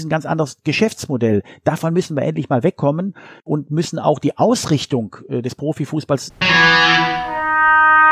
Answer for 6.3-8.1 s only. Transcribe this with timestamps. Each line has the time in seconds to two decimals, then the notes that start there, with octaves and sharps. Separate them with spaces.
6.42 F#3
6.49 E3 B3
7.26 D#4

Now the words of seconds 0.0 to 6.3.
ist ein ganz anderes Geschäftsmodell. Davon müssen wir endlich mal wegkommen und und müssen auch die Ausrichtung äh, des Profifußballs